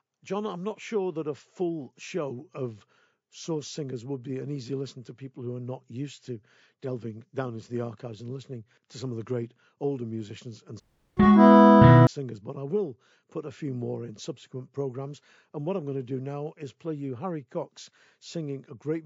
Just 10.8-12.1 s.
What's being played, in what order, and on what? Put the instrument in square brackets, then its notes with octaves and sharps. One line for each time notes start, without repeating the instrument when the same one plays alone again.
[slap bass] G#3 [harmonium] F#4
[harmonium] B3 E4
[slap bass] B2 D#3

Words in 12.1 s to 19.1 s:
singers. But I will put a few more in subsequent programs. And what I'm going to do now is play you Harry Cox singing a great